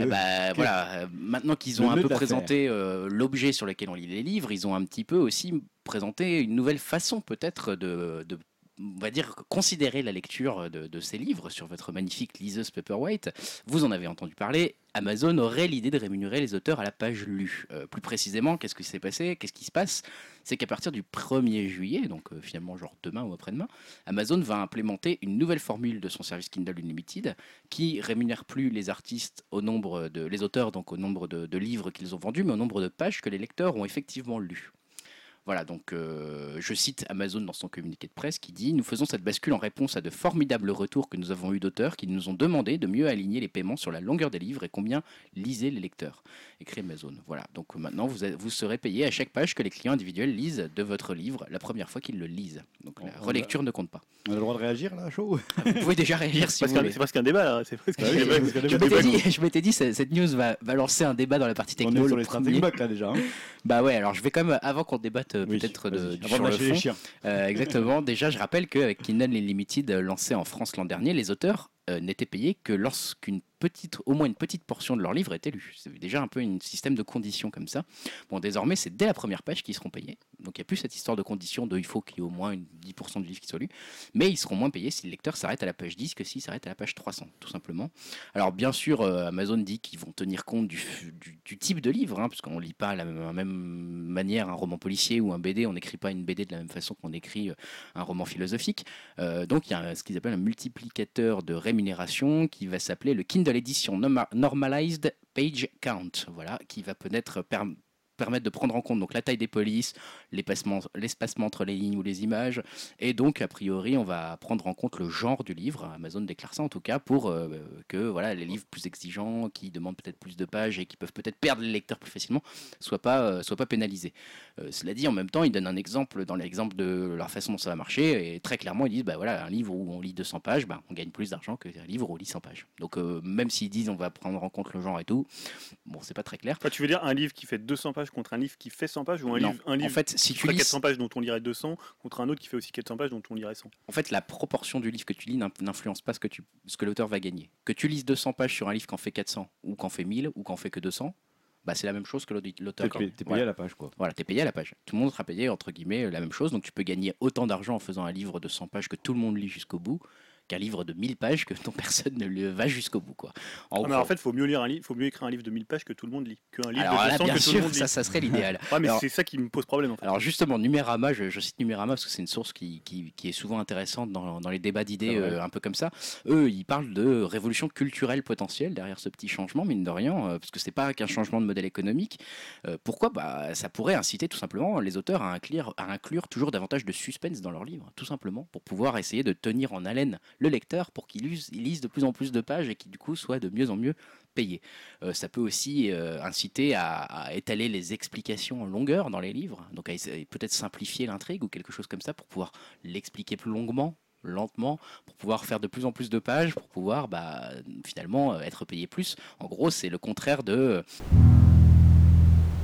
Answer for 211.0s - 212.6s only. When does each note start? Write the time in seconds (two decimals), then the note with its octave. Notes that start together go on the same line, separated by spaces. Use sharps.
211.12 E2 G#2 B2